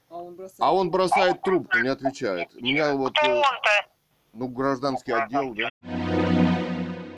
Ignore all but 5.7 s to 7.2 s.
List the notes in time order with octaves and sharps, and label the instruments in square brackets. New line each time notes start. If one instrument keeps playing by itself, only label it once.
[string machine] F#2 F3 B3 D#4